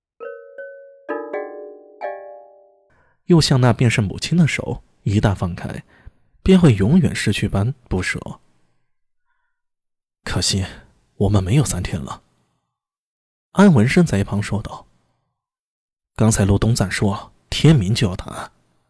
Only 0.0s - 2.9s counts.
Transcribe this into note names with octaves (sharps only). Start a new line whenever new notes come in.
A#4 B4 C#5
C#5
D4 D#4 F4 A4 A#4 D5
F#4 G#4 D5 D#5 F#5 G5
G4 D5 D#5 F5 G5 G#5